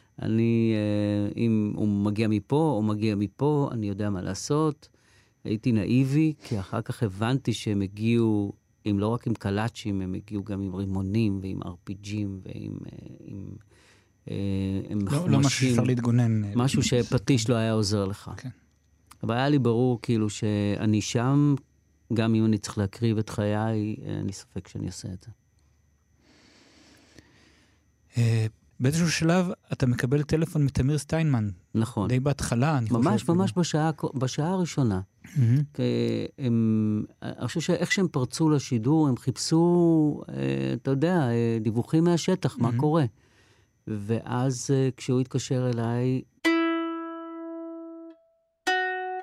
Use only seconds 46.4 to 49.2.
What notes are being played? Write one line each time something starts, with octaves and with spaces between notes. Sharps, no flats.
E4
F#4